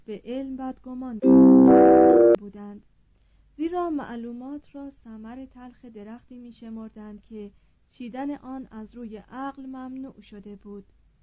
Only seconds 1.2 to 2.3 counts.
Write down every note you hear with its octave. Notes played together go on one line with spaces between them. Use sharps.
G3 C4 E4 G4 C5
E4 G4 B4 D5 F#5
F4 A#4 D5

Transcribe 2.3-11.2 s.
بودند. زیرا معلومات را ثمر تلخ درختی میشمردند که چیدن آن از روی عقل ممنوع شده بود